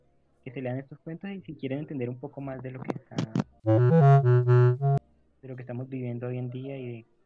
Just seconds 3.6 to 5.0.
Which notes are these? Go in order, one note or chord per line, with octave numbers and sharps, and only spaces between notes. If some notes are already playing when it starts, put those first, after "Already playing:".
A2
B2
E3
C#3
B2
B2
C#3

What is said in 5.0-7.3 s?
de lo que estamos viviendo hoy en día y de